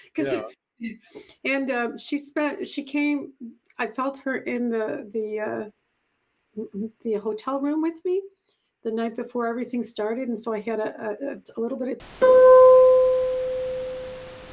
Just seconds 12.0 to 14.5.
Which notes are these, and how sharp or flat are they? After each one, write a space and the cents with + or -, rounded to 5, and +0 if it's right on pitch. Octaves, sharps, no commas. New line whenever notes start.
C5 -35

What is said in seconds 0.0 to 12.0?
Because Yeah. and uh, she spent she came I felt her in the the uh, the hotel room with me the night before everything started, and so I had a, a, a little bit of